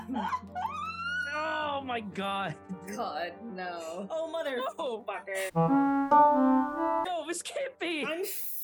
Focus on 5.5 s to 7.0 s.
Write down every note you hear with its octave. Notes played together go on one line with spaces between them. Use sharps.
E3
C#4
D4
C4
E4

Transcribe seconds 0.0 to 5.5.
Oh my god. God, no. Oh mother No. fucker!